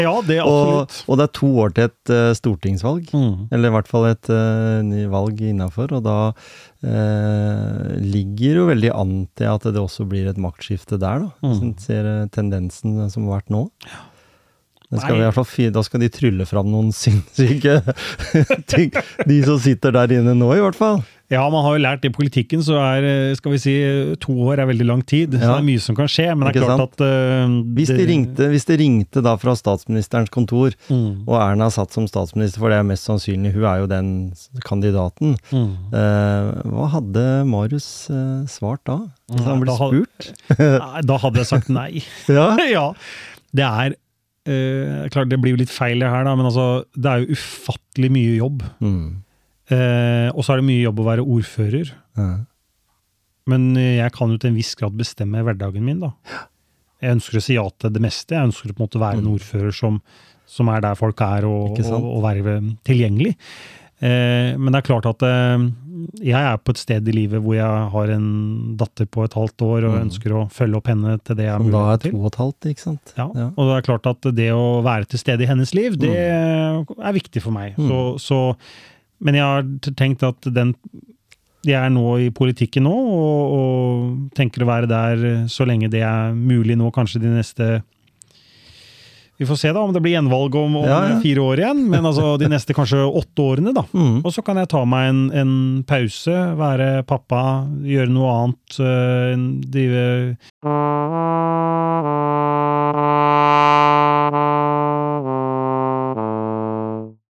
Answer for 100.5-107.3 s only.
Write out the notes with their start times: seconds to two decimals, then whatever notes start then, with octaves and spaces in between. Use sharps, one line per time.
100.64 D3
101.10 E3
102.02 D3
102.93 D3
104.31 D3
105.23 C3
106.15 A2